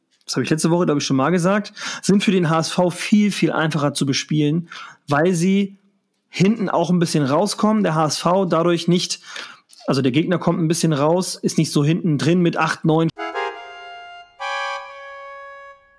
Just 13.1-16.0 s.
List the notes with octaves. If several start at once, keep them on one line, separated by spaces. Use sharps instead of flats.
E4 G#4 F5 F#5
G4 G#4 A#4 C5 F5 G#5
F5
C#5 G5 G#5 B5 D6
C#5